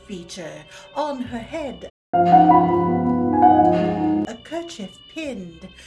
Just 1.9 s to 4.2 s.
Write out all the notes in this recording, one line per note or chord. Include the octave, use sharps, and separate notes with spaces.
F3 F5
D#4 F#5
F3 B5
F3
B3
B3
D#4
G#5
D#4 F#5
D#5
F3
G#3
D#4